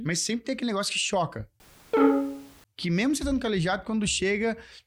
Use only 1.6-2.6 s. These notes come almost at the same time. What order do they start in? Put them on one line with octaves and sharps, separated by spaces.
A4 C#4 G#4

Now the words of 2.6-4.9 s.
Que mesmo você estando calejado, quando chega,